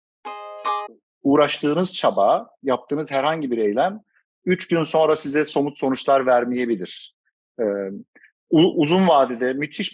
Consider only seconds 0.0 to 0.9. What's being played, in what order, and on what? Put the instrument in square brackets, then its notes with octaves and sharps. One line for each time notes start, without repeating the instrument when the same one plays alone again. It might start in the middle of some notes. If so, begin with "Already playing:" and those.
[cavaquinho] G#4 C5 D#5
G#4 C5 D#5 C6 D6